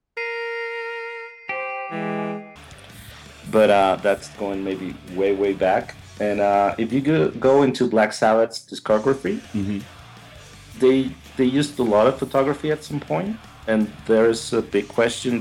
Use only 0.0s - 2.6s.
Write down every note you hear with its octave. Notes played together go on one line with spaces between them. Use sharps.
A#4 C7 D#7
G4 C5
E3 G#3